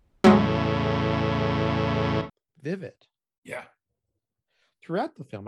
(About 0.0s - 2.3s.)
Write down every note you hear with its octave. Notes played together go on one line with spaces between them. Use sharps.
E2 A2 C#3 F#3 G#3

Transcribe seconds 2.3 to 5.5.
vivid Yeah. throughout the film.